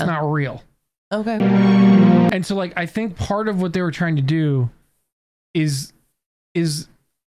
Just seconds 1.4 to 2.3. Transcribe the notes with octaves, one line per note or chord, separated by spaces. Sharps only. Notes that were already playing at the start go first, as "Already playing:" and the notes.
Already playing: B2 G3 A#3
C#6
A#2 F3 A#3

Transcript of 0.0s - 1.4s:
not real okay.